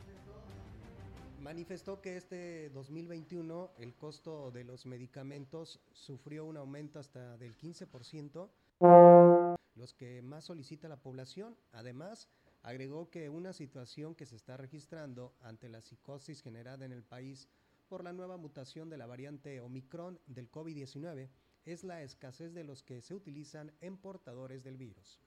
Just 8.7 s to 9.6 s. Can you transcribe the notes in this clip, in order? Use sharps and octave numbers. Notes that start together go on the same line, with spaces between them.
F3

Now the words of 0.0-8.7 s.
manifestó que este 2021 el costo de los medicamentos sufrió un aumento hasta del 15%,